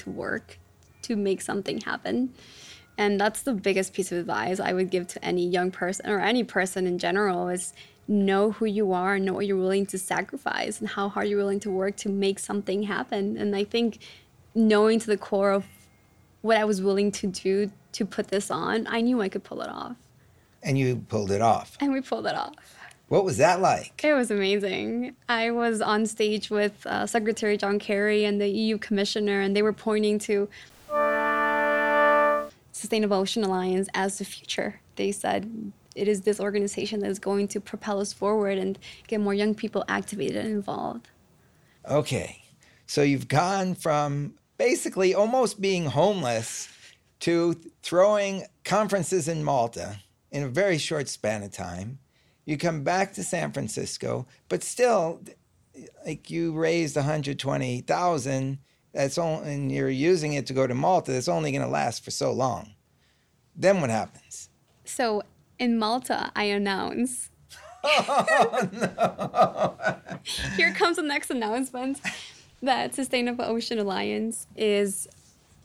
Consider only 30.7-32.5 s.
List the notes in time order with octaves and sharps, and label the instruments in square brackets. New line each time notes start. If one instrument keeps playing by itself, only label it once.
[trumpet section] A3 D4 D5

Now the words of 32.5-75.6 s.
Sustainable Ocean Alliance as the future. They said it is this organization that is going to propel us forward and get more young people activated and involved. Okay. So you've gone from basically almost being homeless to throwing conferences in Malta in a very short span of time. You come back to San Francisco, but still, like you raised 120,000. That's only, and you're using it to go to Malta. That's only going to last for so long. Then what happens? So in Malta, I announce. Here comes the next announcement that Sustainable Ocean Alliance is